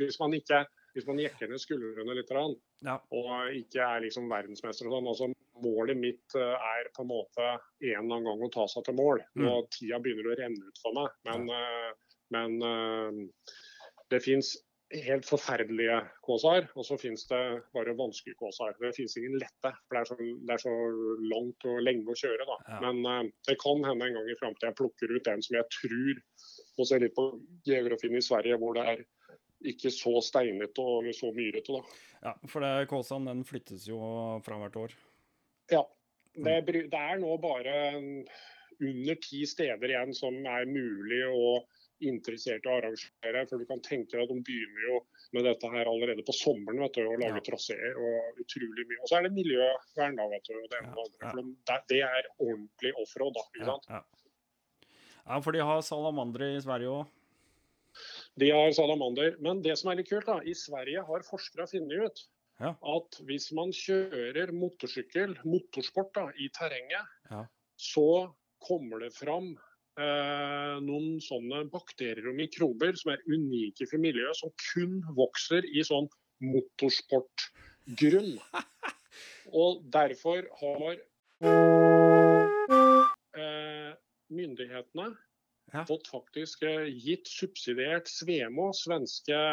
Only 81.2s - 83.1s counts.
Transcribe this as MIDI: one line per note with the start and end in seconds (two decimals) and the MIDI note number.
81.44 82.42 52
81.44 82.65 68
82.70 82.99 60
82.70 83.05 86